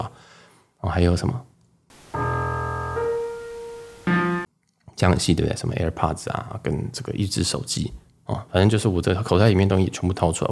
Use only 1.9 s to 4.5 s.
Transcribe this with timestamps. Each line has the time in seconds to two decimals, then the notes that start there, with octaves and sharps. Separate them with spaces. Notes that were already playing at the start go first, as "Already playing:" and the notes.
2.14 E1
2.96 A#4
4.07 F3